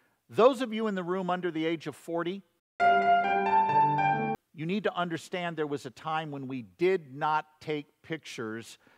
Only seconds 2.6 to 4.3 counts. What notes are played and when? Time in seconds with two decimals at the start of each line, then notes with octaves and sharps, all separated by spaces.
2.80 G3 F5
3.02 F5
3.24 G3 G5
3.46 A5
3.68 D3 A5
3.98 G5
4.13 A3